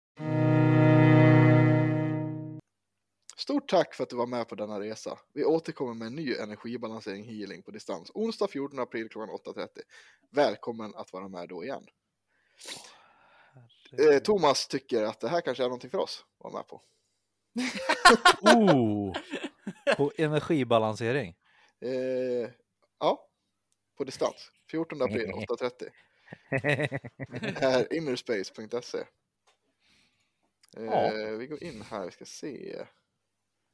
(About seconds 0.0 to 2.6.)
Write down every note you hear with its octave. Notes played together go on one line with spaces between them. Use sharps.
B2 D#3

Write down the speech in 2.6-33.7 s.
Stort tack för att du var med på denna resa. Vi återkommer med en ny energibalansering healing på distans onsdag 14 april klockan 8.30. Välkommen att vara med då igen. Eh, Thomas tycker att det här kanske är någonting för oss att vara med på. Oh, på energibalansering. Eh, ja, på distans. 14 april 8.30. Här, innerspace.se. Eh, Ja. Vi går in här, vi ska se.